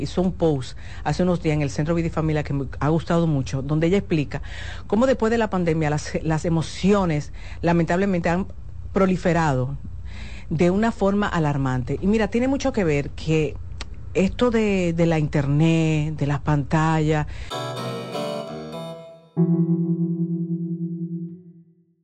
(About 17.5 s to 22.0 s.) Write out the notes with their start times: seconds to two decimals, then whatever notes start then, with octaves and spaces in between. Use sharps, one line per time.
17.51 B2 D3 C#4 E4 G4
17.76 C2 F#2 A#2 F3 C4 A#4
18.12 D3 F3 G3 A3 D4
18.48 D#2
18.73 E3
19.37 E3 F3 E4 F#4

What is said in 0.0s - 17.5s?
hizo un post hace unos días en el Centro Vida y Familia que me ha gustado mucho, donde ella explica cómo después de la pandemia las, las emociones lamentablemente han proliferado de una forma alarmante. Y mira, tiene mucho que ver que esto de, de, la internet, de las pantallas,